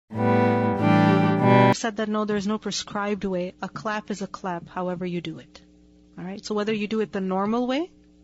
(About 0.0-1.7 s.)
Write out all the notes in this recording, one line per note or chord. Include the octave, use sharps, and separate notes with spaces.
A2 G3 B3
A2 E3 G3 D4 G4
B2 G3 D4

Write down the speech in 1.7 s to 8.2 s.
said that no, there's no prescribed way. A clap is a clap, however you do it. Alright? So whether you do it the normal way,